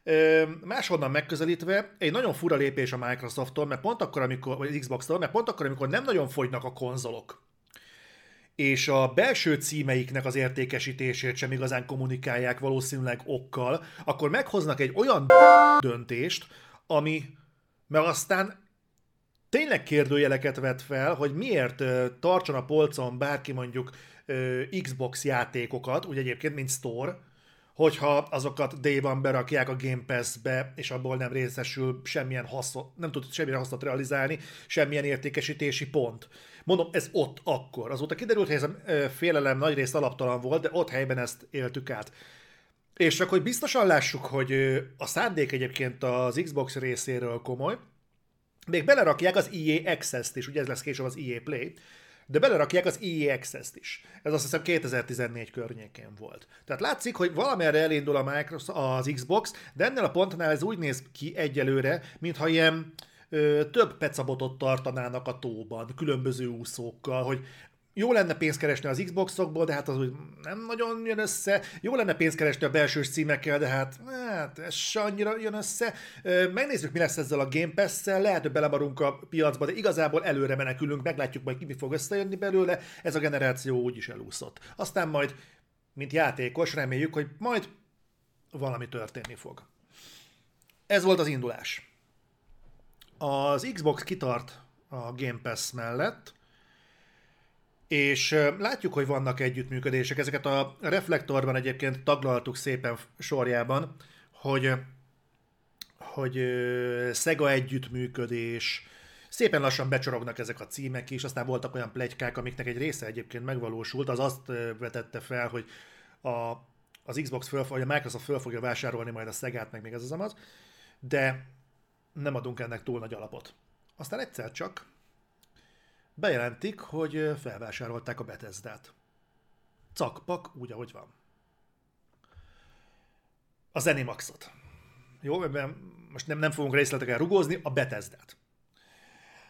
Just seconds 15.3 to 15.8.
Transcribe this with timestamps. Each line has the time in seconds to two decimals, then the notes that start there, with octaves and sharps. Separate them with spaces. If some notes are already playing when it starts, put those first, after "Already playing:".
Already playing: C5 F5
15.40 D4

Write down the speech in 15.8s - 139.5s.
döntést, ami mert aztán tényleg kérdőjeleket vet fel, hogy miért tartson a polcon bárki mondjuk Xbox játékokat, úgy egyébként, mint Store, hogyha azokat day berakják a Game Pass-be, és abból nem részesül semmilyen hasznot, nem tud semmilyen hasznot realizálni, semmilyen értékesítési pont. Mondom, ez ott akkor. Azóta kiderült, hogy ez a félelem nagyrészt alaptalan volt, de ott helyben ezt éltük át. És csak hogy biztosan lássuk, hogy a szándék egyébként az Xbox részéről komoly, még belerakják az EA Access-t is, ugye ez lesz később az EA Play, de belerakják az EA Access-t is. Ez azt hiszem 2014 környékén volt. Tehát látszik, hogy valamerre elindul a Microsoft, az Xbox, de ennél a pontnál ez úgy néz ki egyelőre, mintha ilyen ö, több pecabotot tartanának a tóban, különböző úszókkal, hogy jó lenne pénzt keresni az Xboxokból, de hát az úgy nem nagyon jön össze. Jó lenne pénzt keresni a belsős címekkel, de hát, hát ez se annyira jön össze. Megnézzük, mi lesz ezzel a Game Pass-szel, lehet, hogy belemarunk a piacba, de igazából előre menekülünk, meglátjuk majd ki mi fog összejönni belőle. Ez a generáció úgyis elúszott. Aztán majd, mint játékos, reméljük, hogy majd valami történni fog. Ez volt az indulás. Az Xbox kitart a Game Pass mellett, és látjuk, hogy vannak együttműködések. Ezeket a reflektorban egyébként taglaltuk szépen sorjában, hogy, hogy Sega együttműködés, szépen lassan becsorognak ezek a címek is, aztán voltak olyan plegykák, amiknek egy része egyébként megvalósult, az azt vetette fel, hogy a, az Xbox föl, vagy a Microsoft föl fogja vásárolni majd a Szegát, meg még ez az amaz, de nem adunk ennek túl nagy alapot. Aztán egyszer csak bejelentik, hogy felvásárolták a Bethesda-t. Cakpak, úgy, ahogy van. A Zenimaxot. Jó, most nem, nem fogunk részletekkel rugózni, a Bethesda-t.